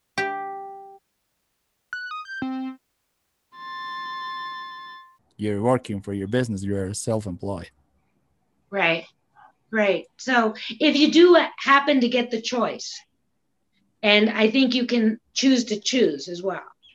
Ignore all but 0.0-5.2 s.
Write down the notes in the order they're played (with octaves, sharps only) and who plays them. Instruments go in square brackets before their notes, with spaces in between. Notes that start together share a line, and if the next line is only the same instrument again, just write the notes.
[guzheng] G4
[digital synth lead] F#6
D#6
G6
C4
[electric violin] C6 A6